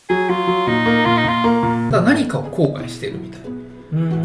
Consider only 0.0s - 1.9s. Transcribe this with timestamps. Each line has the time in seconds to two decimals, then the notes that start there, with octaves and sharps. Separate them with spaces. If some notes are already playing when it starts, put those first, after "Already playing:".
0.09 F#3 G#4
0.29 F#3 F4
0.47 F#3
0.67 A#2 D#4
0.86 A#3
1.05 A#2 F4
1.17 D#4
1.24 A#2 F4
1.44 A#3
1.63 A#2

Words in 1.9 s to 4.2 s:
ただ何かを後悔してるみたいうん。